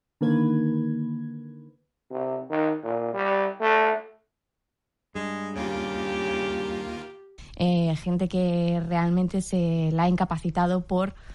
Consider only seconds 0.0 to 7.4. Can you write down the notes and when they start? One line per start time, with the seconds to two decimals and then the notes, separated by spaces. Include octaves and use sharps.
0.21 D3 D#3 A#3 B4 G#6
2.11 C3
2.50 D#3
2.83 A#2
3.14 G3
3.61 A3
5.15 G2 G#3
5.56 D#2 C#3 A#3 F4 G4